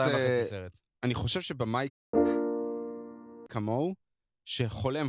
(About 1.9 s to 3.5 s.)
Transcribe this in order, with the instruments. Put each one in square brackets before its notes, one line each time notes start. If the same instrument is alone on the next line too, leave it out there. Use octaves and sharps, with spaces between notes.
[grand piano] A#3 D4 F4 A#4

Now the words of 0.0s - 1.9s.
זה... אני חושב שבמאי